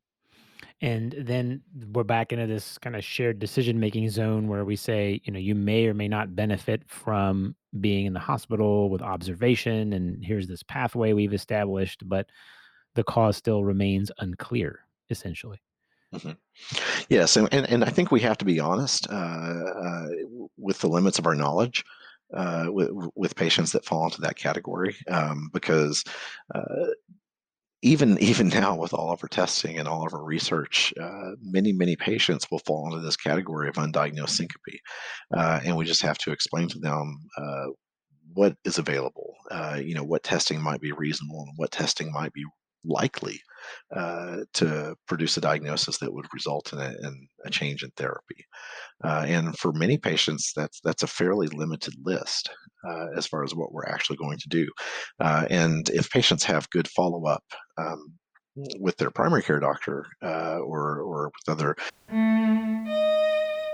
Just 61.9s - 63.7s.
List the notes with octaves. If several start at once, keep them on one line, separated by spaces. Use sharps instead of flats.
A3
D#5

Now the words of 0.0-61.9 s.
And then we're back into this kind of shared decision making zone where we say, you know, you may or may not benefit from being in the hospital with observation. And here's this pathway we've established, but the cause still remains unclear, essentially. Mm-hmm. Yes. And, and, and, I think we have to be honest uh, uh, with the limits of our knowledge. Uh, with, with patients that fall into that category, um, because uh, even even now with all of our testing and all of our research, uh, many many patients will fall into this category of undiagnosed syncope, uh, and we just have to explain to them uh, what is available. Uh, you know what testing might be reasonable and what testing might be likely uh, to produce a diagnosis that would result in a, in a change in therapy. Uh, and for many patients, that's that's a fairly limited list uh, as far as what we're actually going to do. Uh, and if patients have good follow up. Um, with their primary care doctor uh, or or with other